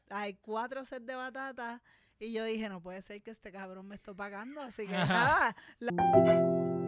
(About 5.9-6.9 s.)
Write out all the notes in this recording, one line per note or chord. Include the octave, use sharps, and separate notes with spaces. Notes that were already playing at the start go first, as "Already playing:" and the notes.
Already playing: F3
G5
C3 F3 E5
E5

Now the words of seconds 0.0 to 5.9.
hay cuatro sets de batatas y yo dije, no puede ser que este cabrón me esté pagando, así que nada,